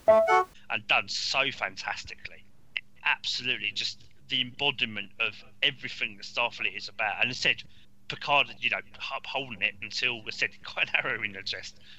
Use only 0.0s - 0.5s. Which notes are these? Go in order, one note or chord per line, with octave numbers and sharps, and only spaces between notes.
A3 E5
F#4 A4 F#5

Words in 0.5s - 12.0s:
and done so fantastically. Absolutely, just the embodiment of everything that Starfleet is about. And I said, Picard, you know, upholding it until I said quite an arrow in the chest.